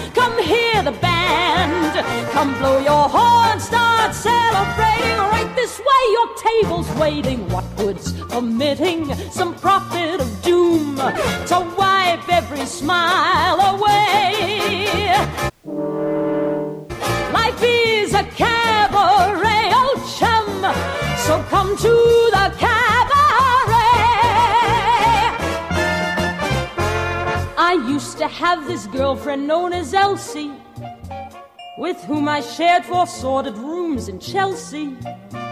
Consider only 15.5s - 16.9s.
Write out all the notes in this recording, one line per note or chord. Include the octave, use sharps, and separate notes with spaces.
D3 D#3 G3 D4 D#4